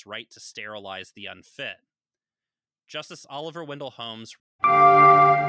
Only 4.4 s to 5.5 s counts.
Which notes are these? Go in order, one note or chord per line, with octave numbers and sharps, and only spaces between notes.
D3 G4 F5 D6